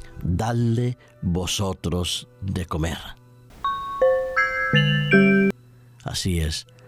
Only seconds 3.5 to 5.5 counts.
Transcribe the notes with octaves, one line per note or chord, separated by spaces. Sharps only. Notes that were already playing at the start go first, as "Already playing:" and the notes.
C#6
C5
E6 G6 G#6 C7
D3 A6 F7 F#7
G3 G4 G6 D7